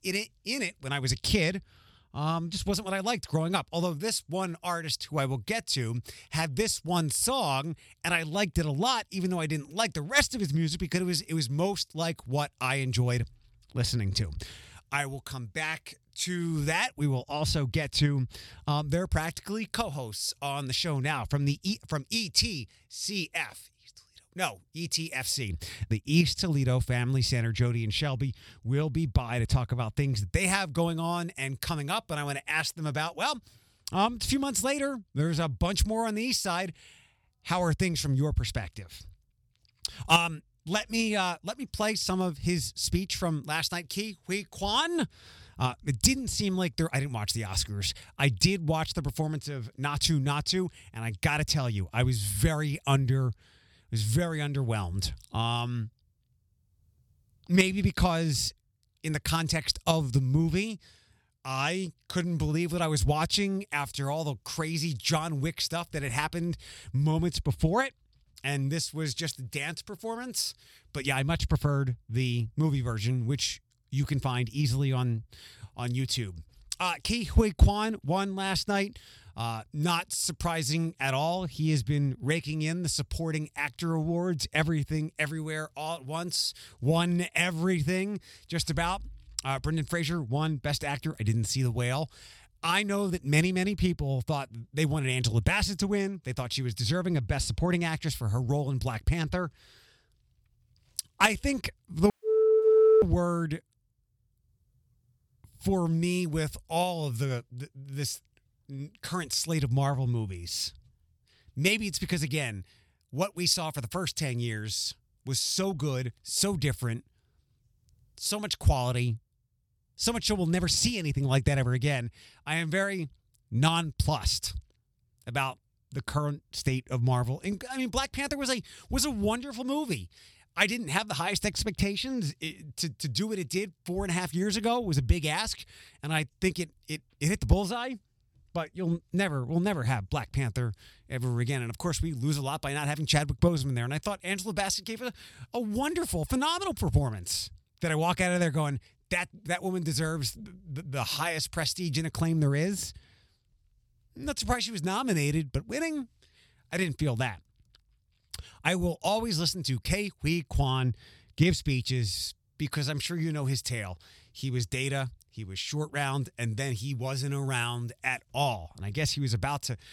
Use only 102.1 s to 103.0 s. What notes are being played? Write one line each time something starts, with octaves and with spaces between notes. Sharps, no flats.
A4
A4